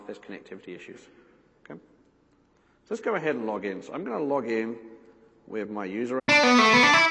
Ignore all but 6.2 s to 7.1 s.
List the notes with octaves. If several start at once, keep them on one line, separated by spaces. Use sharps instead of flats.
D4
B3
A3
B3
D4
E4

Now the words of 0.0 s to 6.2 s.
if there's connectivity issues. Okay. So let's go ahead and log in. So I'm going to log in with my user